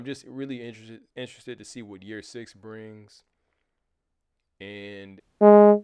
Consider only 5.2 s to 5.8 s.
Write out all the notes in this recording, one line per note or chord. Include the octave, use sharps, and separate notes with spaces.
G#3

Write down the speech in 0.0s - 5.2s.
just really interested interested to see what year six brings. And